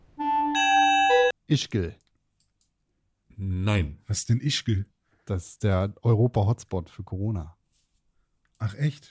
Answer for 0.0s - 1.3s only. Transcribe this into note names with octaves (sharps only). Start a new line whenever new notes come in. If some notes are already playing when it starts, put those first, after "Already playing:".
D4
G5 G#6 E7 F#7
B4